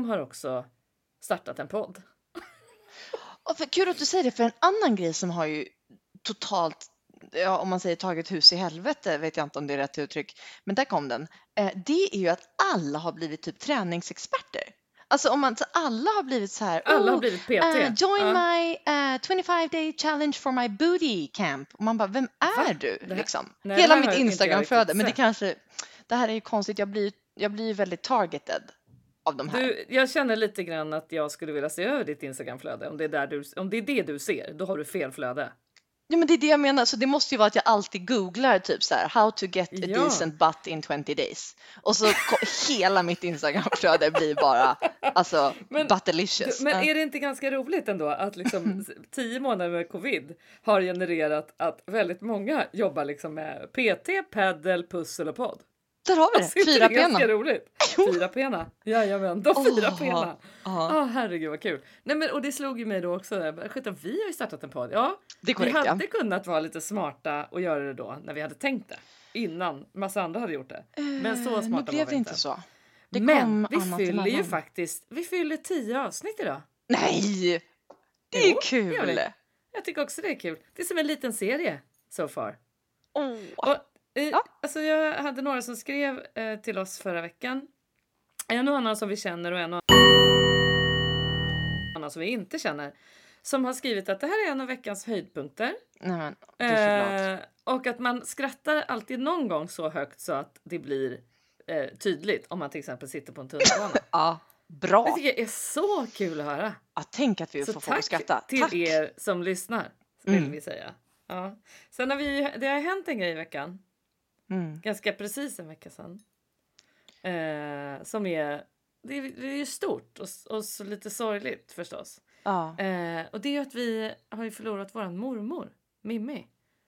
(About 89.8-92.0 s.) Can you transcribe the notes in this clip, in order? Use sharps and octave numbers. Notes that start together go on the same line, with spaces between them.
D#1 G3 B3 C#6 A#6 F#7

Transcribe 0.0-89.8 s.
har också startat en podd. Och för, kul att du säger det, för en annan grej som har ju totalt, ja, om man säger tagit hus i helvete, vet jag inte om det är rätt uttryck, men där kom den. Eh, det är ju att alla har blivit typ träningsexperter. Alltså om man, alla har blivit så här. Alla har "Oh, blivit PT. eh, join Ja. my eh, 25 day challenge for my booty camp. Och man bara, vem är Va? du? Här- liksom. nej, Hela mitt har Instagramflöde, men det kanske, det här är ju konstigt, jag blir, jag blir väldigt targeted av de här. Du, jag känner lite grann att jag skulle vilja se över ditt Instagramflöde. Om det är, där du, om det är det du ser, då har du fel flöde. Ja men det är det jag menar, så det måste ju vara att jag alltid googlar typ så här how to get a Ja. decent butt in 20 days. Och så hela mitt Instagramflöde blir bara alltså Men- butterlicious. Men är det inte ganska roligt ändå att liksom tio månader med covid har genererat att väldigt många jobbar liksom med PT, paddel, pussel och podd? Där har vi Alltså, det, inte fyra är ganska pena. roligt. Fyra pena. Jajamän, de fyra Åh, pena. Ja, Ja, herregud vad kul. Nej, men, och det slog ju mig då också. Skit, vi har ju startat en podd. Ja, det är vi korrekt ja. hade kunnat vara lite smarta och göra det då när vi hade tänkt det. Innan massa andra hade gjort det. Men så Eh, smarta Nu var blev vi det inte. så. Det men vi fyller ju faktiskt, vi fyller tio avsnitt idag. Nej! Det Jo, är vi. kul! Jag tycker också det är kul. Det är som en liten serie so far. Åh. Och, Ja. alltså jag hade några som skrev eh, till oss förra veckan. En och annan som vi känner och en och